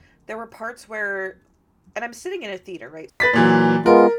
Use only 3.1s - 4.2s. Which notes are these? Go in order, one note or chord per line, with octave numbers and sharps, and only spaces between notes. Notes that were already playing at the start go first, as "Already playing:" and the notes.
B4 A6 B6
A#2 E3 F#3
G#3 B3 F4 A#4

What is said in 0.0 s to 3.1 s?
There were parts where, and I'm sitting in a theater, right?